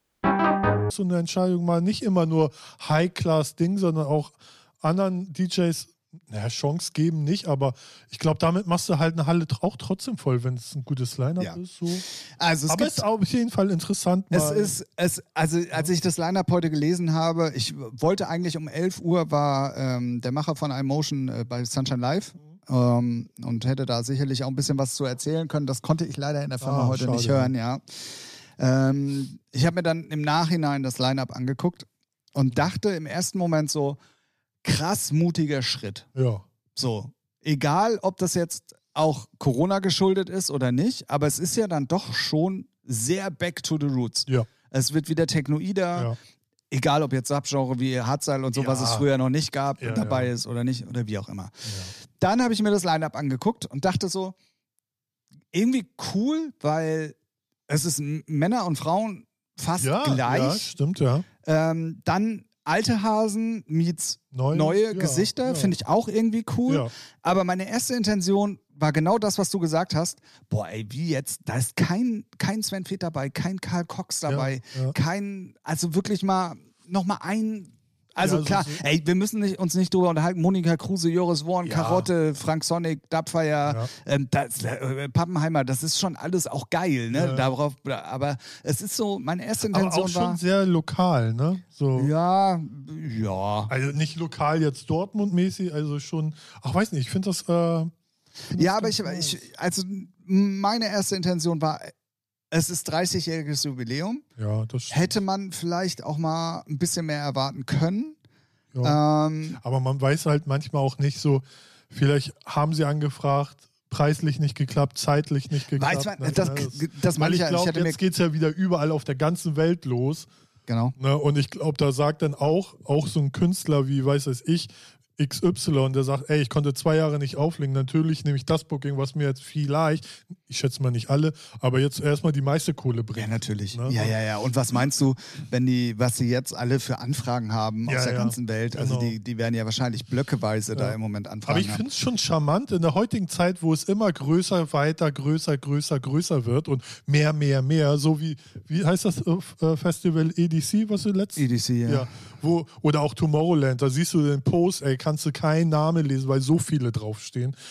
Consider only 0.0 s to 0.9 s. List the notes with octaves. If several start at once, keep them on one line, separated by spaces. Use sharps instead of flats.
G3 C#4 E4
E4
D#4 G4
G#2 B3 D#4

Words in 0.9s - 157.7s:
so eine Entscheidung mal nicht immer nur High-Class-Ding, sondern auch anderen DJs naja, Chance geben nicht, aber ich glaube, damit machst du halt eine Halle auch trotzdem voll, wenn es ein gutes Line-Up ja. ist. So. Also es aber es ist auf jeden Fall interessant. Es ist, es, also als ich das Line-Up heute gelesen habe, ich wollte eigentlich um 11 Uhr war ähm, der Macher von iMotion äh, bei Sunshine Live. Ähm, und hätte da sicherlich auch ein bisschen was zu erzählen können. Das konnte ich leider in der Firma ah, heute schade. nicht hören, ja. Ähm, ich habe mir dann im Nachhinein das Line-Up angeguckt und dachte im ersten Moment so, krass mutiger Schritt. Ja. So, egal ob das jetzt auch Corona geschuldet ist oder nicht, aber es ist ja dann doch schon sehr back to the roots. Ja. Es wird wieder Technoida, ja. egal ob jetzt Subgenre wie Hardstyle und so, ja. was es früher noch nicht gab, ja, dabei ist oder nicht oder wie auch immer. Dann habe ich mir das Line-Up angeguckt und dachte so, irgendwie cool, weil es ist Männer und Frauen fast gleich. Ja, stimmt, ja. Ähm, dann alte Hasen meets neue, neue ja, Gesichter, ja. finde ich auch irgendwie cool. Ja. Aber meine erste Intention war genau das, was du gesagt hast. Boah, ey, wie jetzt? Da ist kein, kein Sven Feth dabei, kein Karl Cox dabei, kein, also wirklich mal nochmal ein also, ja, klar, so ey, wir müssen nicht, uns nicht drüber unterhalten. Monika Kruse, Joris Warren, ja. Karotte, Frank Sonic, Dubfire, ja. ähm, das, äh, Pappenheimer, das ist schon alles auch geil, ne? Darauf, aber es ist so, meine erste Intention aber auch war. schon sehr lokal, ne? So. Ja, ja. Also nicht lokal jetzt Dortmund-mäßig, also schon, ach weiß nicht, ich finde das. Äh, ja, aber ich, ich, also meine erste Intention war, es ist 30-jähriges Jubiläum. Ja, das stimmt. Hätte man vielleicht auch mal ein bisschen mehr erwarten können. Ja. Ähm, Aber man weiß halt manchmal auch nicht so, vielleicht haben sie angefragt, preislich nicht geklappt, zeitlich nicht geklappt. Weiß man, ne? das, das, das Weil ich glaube, jetzt geht es ja wieder überall auf der ganzen Welt los. Genau. Ne? Und ich glaube, da sagt dann auch, auch so ein Künstler wie, weiß es ich, XY, der sagt, ey, ich konnte zwei Jahre nicht auflegen, natürlich nehme ich das Booking, was mir jetzt vielleicht, ich schätze mal nicht alle, aber jetzt erstmal die meiste Kohle bringt. Ja, natürlich. Ne? Ja, ja, ja. Und was meinst du, wenn die, was sie jetzt alle für Anfragen haben ja, aus der ja. ganzen Welt? Also genau. die, die werden ja wahrscheinlich blöckeweise ja. da im Moment anfragen. Aber ich finde es schon charmant in der heutigen Zeit, wo es immer größer, weiter, größer, größer, größer wird und mehr, mehr, mehr, so wie, wie heißt das äh, Festival EDC, was du letztes? EDC, ja. ja. Wo, oder auch Tomorrowland, da siehst du den Post, ey, kannst du keinen Namen lesen, weil so viele draufstehen,